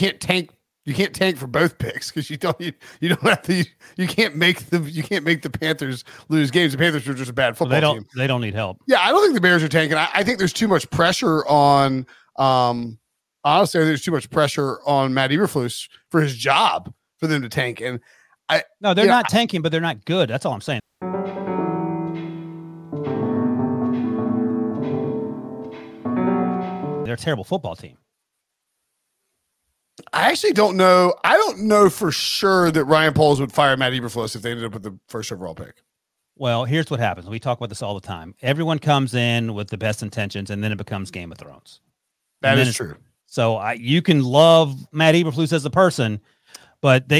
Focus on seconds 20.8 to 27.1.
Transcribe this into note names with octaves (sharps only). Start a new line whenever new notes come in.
F#3
G3
G3
F#3
E3
D3
C3
A2
B2
B2
C3
B2
A2
B2
A2
A2
B2
D3
C3
C3
A2
B2
F#3
G3
F#3
D3